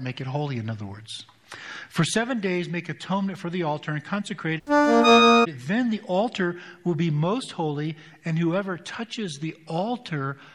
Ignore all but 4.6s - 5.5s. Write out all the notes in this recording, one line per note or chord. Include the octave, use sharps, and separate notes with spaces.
D4
A#3
A#3 D#6
A#3